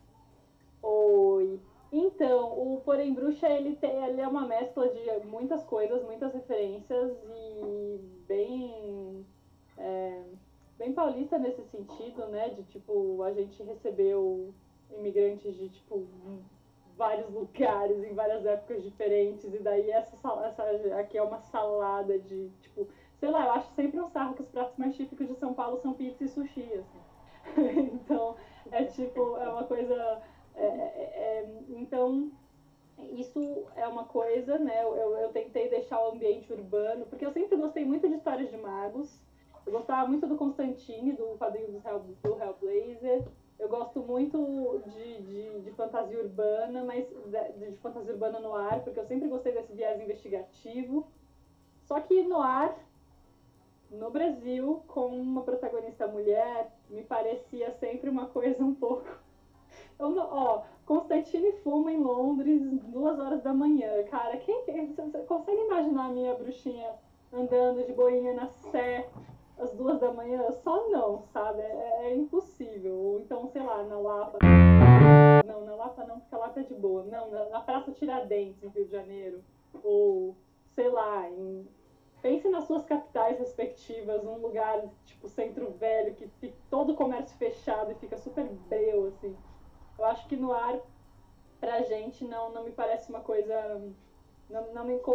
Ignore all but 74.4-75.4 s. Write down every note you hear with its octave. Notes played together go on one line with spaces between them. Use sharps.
F2
B2
D3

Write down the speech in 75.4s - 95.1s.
Não, na Lapa não, porque a Lapa é de boa. Não, na, na Praça Tiradentes, em Rio de Janeiro. Ou, sei lá, em pense nas suas capitais respectivas, um lugar tipo centro velho, que fica todo o comércio fechado e fica super breu, assim. Eu acho que no ar, pra gente, não, não me parece uma coisa. Não, não, me,